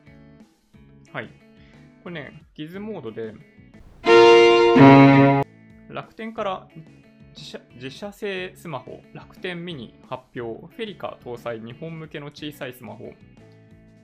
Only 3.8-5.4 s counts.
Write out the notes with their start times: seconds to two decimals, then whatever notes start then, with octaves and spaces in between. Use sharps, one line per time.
4.05 F4 A#4
4.75 C#3